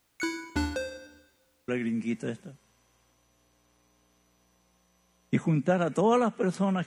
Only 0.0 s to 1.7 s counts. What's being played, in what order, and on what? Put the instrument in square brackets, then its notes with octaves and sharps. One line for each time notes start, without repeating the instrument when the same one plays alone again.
[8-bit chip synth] E4 F#6 C#7
D#2 D4 F#6
C5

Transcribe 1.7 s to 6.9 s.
la gringuita esta. Y juntar a todas las personas